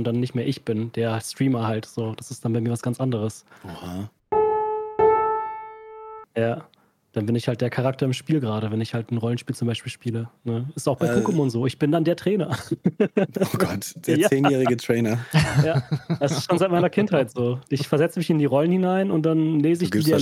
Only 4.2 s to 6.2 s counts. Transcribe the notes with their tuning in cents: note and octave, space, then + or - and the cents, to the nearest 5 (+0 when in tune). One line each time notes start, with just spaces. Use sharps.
A4 -40
A4 -10